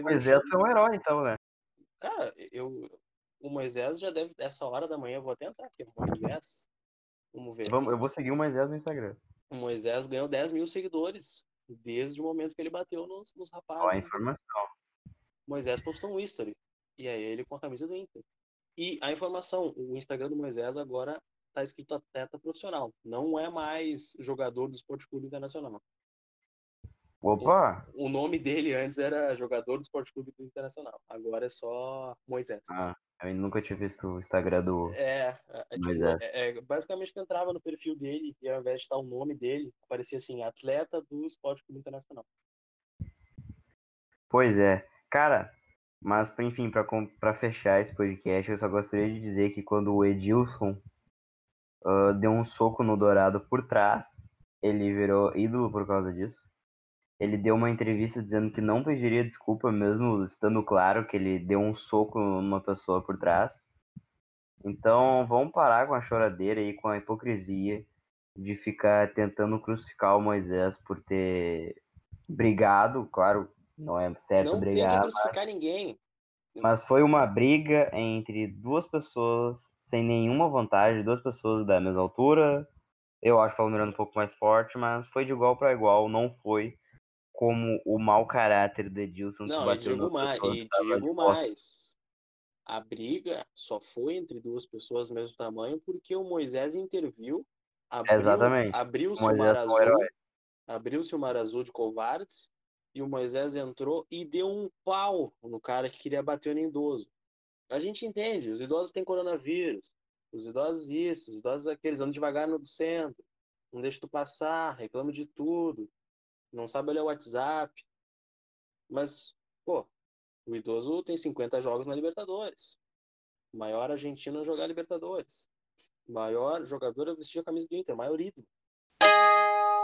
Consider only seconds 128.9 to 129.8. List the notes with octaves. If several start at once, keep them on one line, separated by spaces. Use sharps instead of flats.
G#4 D#5 G#5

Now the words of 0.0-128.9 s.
O Moisés é um herói, então, né? Cara, eu, o Moisés já deve, essa hora da manhã, eu vou até entrar aqui. O Moisés, vamos ver. Vamos, eu vou seguir o Moisés no Instagram. O Moisés ganhou 10 mil seguidores desde o momento que ele bateu nos, nos rapazes. Qual a informação? Moisés postou um history. E aí ele com a camisa do Inter. E a informação, o Instagram do Moisés agora tá escrito atleta profissional. Não é mais jogador do Esporte Clube Internacional. Opa! O, o, nome dele antes era jogador do Esporte Clube Internacional. Agora é só Moisés. Ah, eu nunca tinha visto o Instagram do. É, é, é tipo, é, é, basicamente tu entrava no perfil dele e ao invés de estar o nome dele, aparecia assim, atleta do Esporte Clube Internacional. Pois é. Cara, mas enfim, para fechar esse podcast, eu só gostaria de dizer que quando o Edilson uh, deu um soco no Dourado por trás, ele virou ídolo por causa disso. Ele deu uma entrevista dizendo que não pediria desculpa, mesmo estando claro que ele deu um soco numa pessoa por trás. Então vamos parar com a choradeira e com a hipocrisia de ficar tentando crucificar o Moisés por ter brigado, claro, não é certo Não brigar, tenta crucificar ninguém. mas foi uma briga entre duas pessoas sem nenhuma vantagem, duas pessoas da mesma altura. Eu acho o Palmeiras um pouco mais forte, mas foi de igual para igual, não foi como o mau caráter do Edilson que Não, e bateu digo no mais, e digo mais. A briga só foi entre duas pessoas do mesmo tamanho porque o Moisés interviu, abriu, Exatamente. abriu-se O o mar azul, abriu-se o mar azul de covardes e o Moisés entrou e deu um pau no cara que queria bater no idoso. A gente entende, os idosos têm coronavírus, os idosos isso, os idosos aqueles, andam devagar no centro, não deixa tu passar, reclama de tudo, não sabe olhar o WhatsApp. Mas, pô, o idoso tem 50 jogos na Libertadores. O maior argentino a jogar Libertadores. O maior jogador a vestir a camisa do Inter, maior ídolo